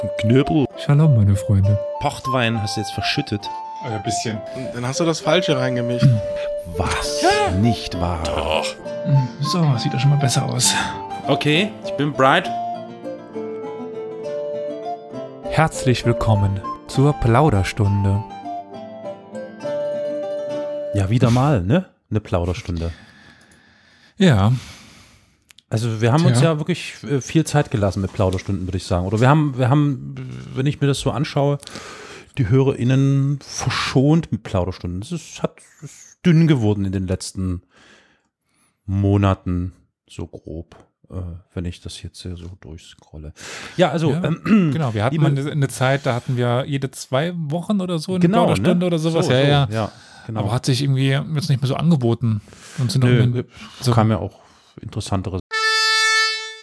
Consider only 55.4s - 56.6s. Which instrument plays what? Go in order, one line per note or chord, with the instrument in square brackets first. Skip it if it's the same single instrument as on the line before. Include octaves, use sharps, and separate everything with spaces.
[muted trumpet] A4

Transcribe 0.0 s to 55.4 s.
den Knöbel. Shalom, meine Freunde. Pochtwein hast du jetzt verschüttet. Ein bisschen. Dann hast du das Falsche reingemischt. Was? Nicht wahr. Doch. So, sieht doch schon mal besser aus. Okay, ich bin Bright. Herzlich willkommen zur Plauderstunde. Ja, wieder mal, ne? Eine Plauderstunde. Ja, Also wir haben uns Tja. ja wirklich äh, viel Zeit gelassen mit Plauderstunden, würde ich sagen. Oder wir haben, wir haben, wenn ich mir das so anschaue, die HörerInnen verschont mit Plauderstunden. Es ist, hat, ist dünn geworden in den letzten Monaten, so grob, wenn ich das jetzt hier so durchscrolle. Ja, also Ja, ähm, genau. Wir hatten eine, eine Zeit, da hatten wir jede zwei Wochen oder so eine genau, Plauderstunde ne? oder sowas. So, ja, so, ja. ja, genau. Aber hat sich irgendwie jetzt nicht mehr so angeboten. Und sind Nö, so- kamen ja auch interessantere